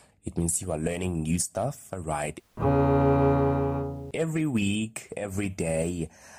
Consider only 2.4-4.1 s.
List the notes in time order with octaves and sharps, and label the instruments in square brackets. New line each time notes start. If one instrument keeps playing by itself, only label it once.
[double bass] E2 C#3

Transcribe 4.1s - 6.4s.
Every week, every day